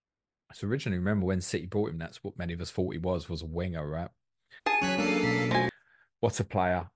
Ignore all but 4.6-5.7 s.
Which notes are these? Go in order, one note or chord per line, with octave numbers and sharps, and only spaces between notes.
G#4 A5 D#7
F#3 C#4 C#5 F#6 B6
G#3 A#3 D4 A4 C7
B2 B6
F3 A3 F#4 G#5 A#6